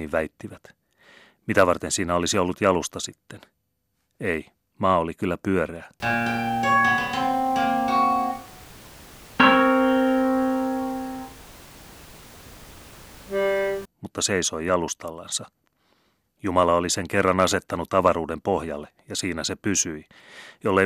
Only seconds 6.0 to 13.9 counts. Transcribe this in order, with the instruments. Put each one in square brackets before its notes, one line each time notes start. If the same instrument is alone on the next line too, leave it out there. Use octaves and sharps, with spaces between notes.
[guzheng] A#2
G5
C#5
B3
B3
C4
A#3
F#4
[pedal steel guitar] C4 A#4 C#5
[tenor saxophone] G3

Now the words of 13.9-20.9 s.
mutta seisoi jalustallansa. Jumala oli sen kerran asettanut avaruuden pohjalle, ja siinä se pysyi, jollei